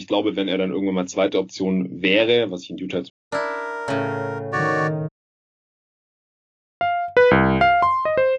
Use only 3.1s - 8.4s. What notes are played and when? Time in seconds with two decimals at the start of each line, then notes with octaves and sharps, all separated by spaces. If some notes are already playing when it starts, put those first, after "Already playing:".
3.32 D4 E4 A#4
3.88 A2 C#3
4.52 D#3 F#4 C#5 D5
6.81 F5
7.17 B4
7.31 C2
7.61 F5
7.82 C6
8.05 D#5
8.17 C5